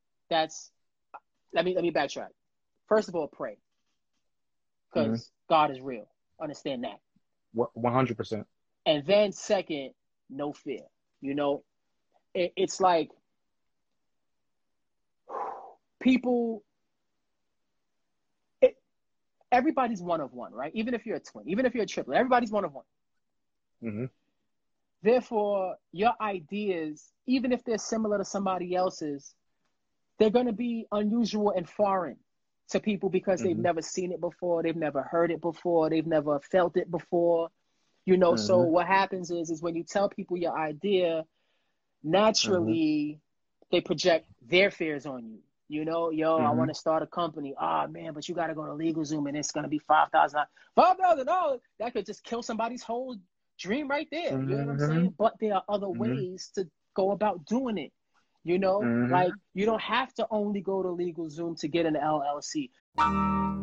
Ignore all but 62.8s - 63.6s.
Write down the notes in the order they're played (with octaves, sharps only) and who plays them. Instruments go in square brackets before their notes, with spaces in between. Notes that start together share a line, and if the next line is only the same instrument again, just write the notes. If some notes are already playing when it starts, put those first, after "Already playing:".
[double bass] D#2 G3 [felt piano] A#5 D6 E6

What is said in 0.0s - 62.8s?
that's let me let me backtrack. First of all, pray. Because mm-hmm. God is real. Understand that. One hundred percent. And then second, no fear. You know, it, it's like people it, everybody's one of one, right? Even if you're a twin, even if you're a triplet, everybody's one of one. Mm-hmm. Therefore, your ideas, even if they're similar to somebody else's, they're going to be unusual and foreign to people because mm-hmm. they've never seen it before, they've never heard it before, they've never felt it before. You know, mm-hmm. so what happens is is when you tell people your idea, naturally mm-hmm. they project their fears on you. You know, yo, I mm-hmm. want to start a company. Ah, oh, man, but you got to go to LegalZoom and it's going to be five thousand. Five thousand dollars. That could just kill somebody's whole dream right there. You know what I'm saying? Mm-hmm. But there are other mm-hmm. ways to go about doing it. You know, mm-hmm. like you don't have to only go to LegalZoom to get an LLC.